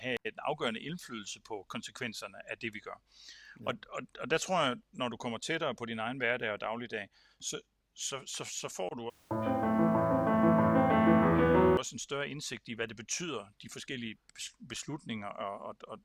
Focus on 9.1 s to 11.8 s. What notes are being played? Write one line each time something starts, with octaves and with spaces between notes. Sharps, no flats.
A2
C4
A3
E3
A2
C4
A3
E3
A2
C4
A3
E3
E2
B3
F#3